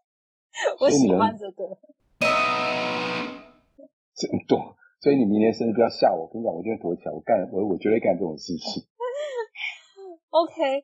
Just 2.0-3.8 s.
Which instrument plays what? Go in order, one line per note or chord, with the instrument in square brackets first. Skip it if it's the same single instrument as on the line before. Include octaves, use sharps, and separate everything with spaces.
[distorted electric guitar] B3 D#4 [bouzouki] D#5 E5